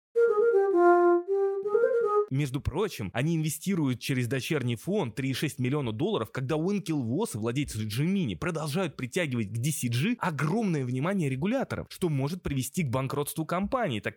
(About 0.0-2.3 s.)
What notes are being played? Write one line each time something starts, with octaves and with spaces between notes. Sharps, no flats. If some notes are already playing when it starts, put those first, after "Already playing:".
A#4
G#4
A#4
G4
F4
G4
G#4
A#4
C5
A#4
G#4